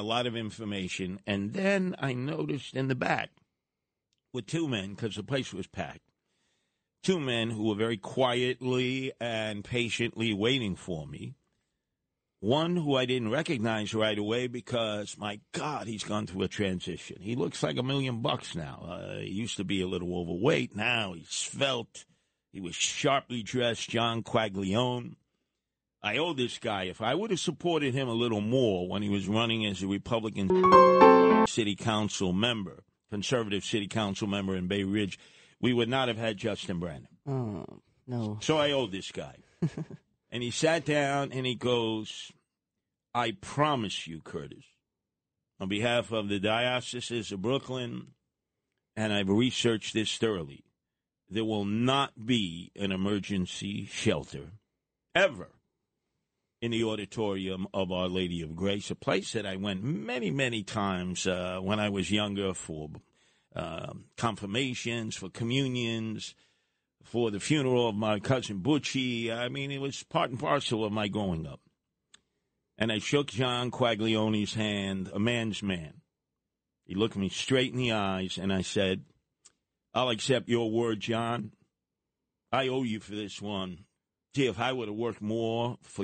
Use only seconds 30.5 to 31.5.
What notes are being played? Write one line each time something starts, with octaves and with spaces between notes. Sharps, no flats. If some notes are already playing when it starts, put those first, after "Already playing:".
Already playing: F#3
C#6
F#3 C5 C6
C4 A4 A5
A3